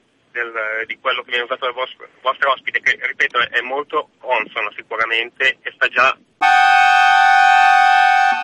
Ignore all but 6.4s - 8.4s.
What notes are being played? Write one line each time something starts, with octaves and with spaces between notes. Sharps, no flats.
F#5 G5 A5 C#6 D#6